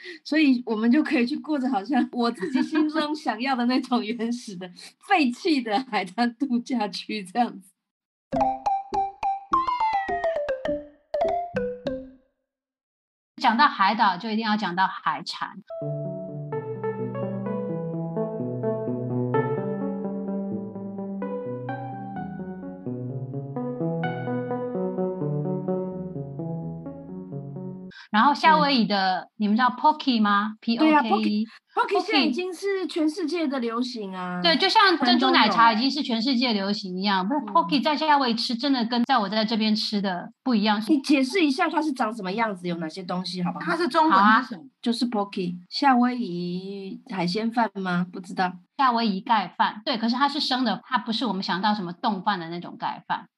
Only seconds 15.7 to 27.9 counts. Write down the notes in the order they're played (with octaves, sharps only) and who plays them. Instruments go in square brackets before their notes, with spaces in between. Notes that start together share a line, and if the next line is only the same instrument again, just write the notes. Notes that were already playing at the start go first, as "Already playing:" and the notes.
Already playing: [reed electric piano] E5
D3
F#3
D3
B2 A4
G3
A4
B2
C#5
G3
A3 B4
E3
E3
A3
B2
A3
B2
B2
C#3 A4
G3
C#4
G3
G3
A2
G3
G3
C#4 B4
B2
C#4 G5
G3
E2 F#5
F#3
C#4
B2
C#3
C#3
B3
E3
B2 F#5
B3
B3
F#3
F#3
D3
F#3
F#3
E2
C#3
E3
E2
C#4
F#3
C#3
F#3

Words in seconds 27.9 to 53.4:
然后夏威夷的，你们知道 Pocky 吗？P 对 O 啊 K Pocky E。Pocky 现在已经是全世界的流行啊。对，就像珍珠奶茶已经经是全世界流行一样，不嗯 Pocky 在夏威夷吃真的跟在我在这边吃的不一样。你解释一下它是长什么样子，有哪些东西，好不好？它是中文是什么？就是 Pocky 夏威夷海鲜饭吗？不知道。夏威夷盖饭，对，可是它是生的，它不是我们想到什么冻饭的那种盖饭。